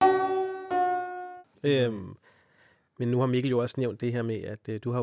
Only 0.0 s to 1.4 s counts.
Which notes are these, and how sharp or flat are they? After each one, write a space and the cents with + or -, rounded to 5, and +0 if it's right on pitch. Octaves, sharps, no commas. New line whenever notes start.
F#4 +40
F#4 -45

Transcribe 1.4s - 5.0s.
Øhm, men nu har Mikkel jo også nævnt det her med, at øh, du har jo